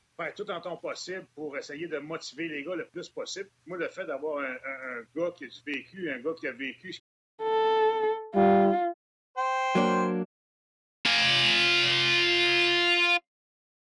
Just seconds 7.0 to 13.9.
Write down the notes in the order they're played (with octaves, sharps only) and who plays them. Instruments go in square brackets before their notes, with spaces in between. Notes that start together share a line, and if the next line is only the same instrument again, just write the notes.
[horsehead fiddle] A4
[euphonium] G3 [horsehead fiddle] F4
[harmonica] C5 G5
[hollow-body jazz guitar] F#3 A#3 D4
[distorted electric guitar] F4 G#5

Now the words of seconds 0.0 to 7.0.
faire tout en ton possible pour essayer de motiver les gars le plus possible. Moi, le fait d'avoir un, gars qui a vécu, un gars qui a vécu ce